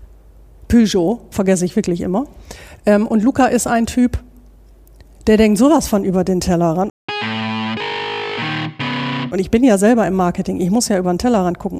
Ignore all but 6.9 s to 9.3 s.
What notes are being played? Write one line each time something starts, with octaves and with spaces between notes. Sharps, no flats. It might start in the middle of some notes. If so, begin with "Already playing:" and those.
G#4
A2
G#4 A#4
A#2 D#3
C#3 B3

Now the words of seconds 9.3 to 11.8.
Und ich bin ja selber im Marketing, ich muss ja über den Tellerrand gucken.